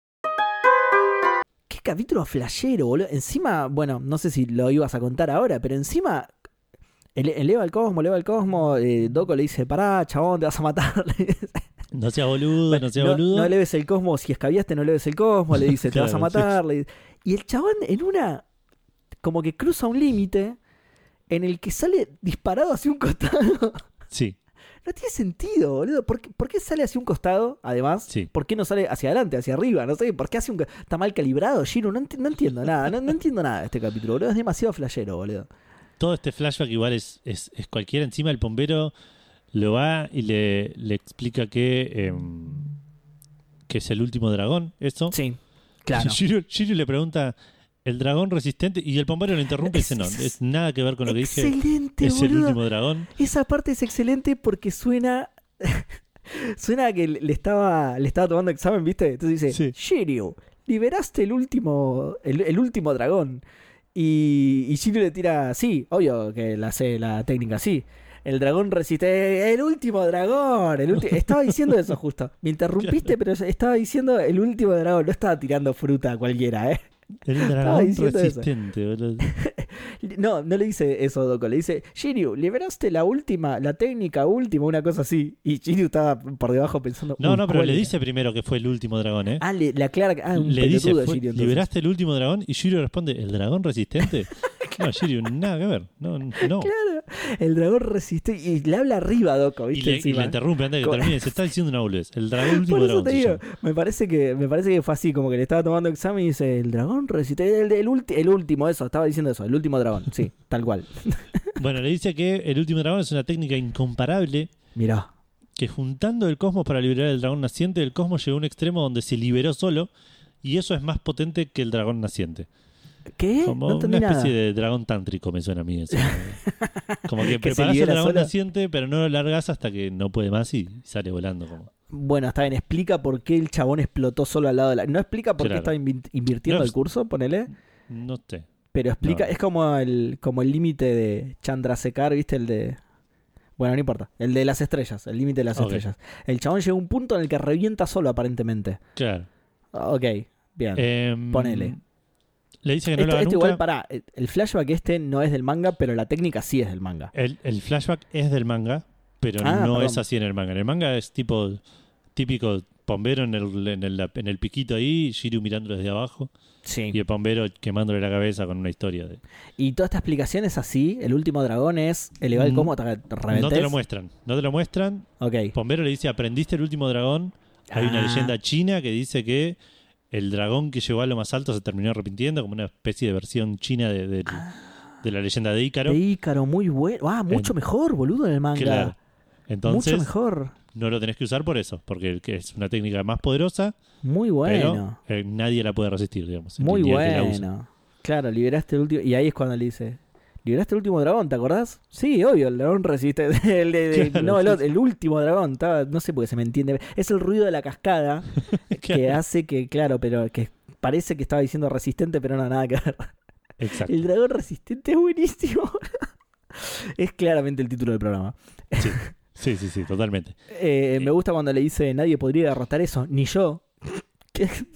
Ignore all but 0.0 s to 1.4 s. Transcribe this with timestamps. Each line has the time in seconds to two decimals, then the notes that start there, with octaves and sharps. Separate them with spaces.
0.24 D#5
0.38 G#5
0.64 B4 C5
0.92 G4
1.22 F4 B5